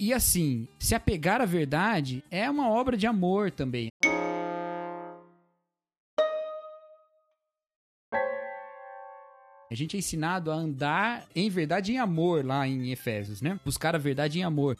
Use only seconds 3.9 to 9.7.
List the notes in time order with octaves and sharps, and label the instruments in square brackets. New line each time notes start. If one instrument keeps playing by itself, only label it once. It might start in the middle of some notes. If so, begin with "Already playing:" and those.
[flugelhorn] F3 [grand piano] C#4 D#4 G#4 [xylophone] C#7
[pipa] D#5
[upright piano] C5 C#5 G5 A5 G#6 B6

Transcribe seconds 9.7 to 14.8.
A gente é ensinado a andar em verdade e em amor lá em Efésios, né? Buscar a verdade em amor.